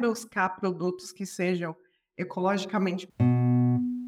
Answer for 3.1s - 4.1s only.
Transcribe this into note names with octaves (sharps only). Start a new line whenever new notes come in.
B2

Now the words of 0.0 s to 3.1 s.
buscar produtos que sejam ecologicamente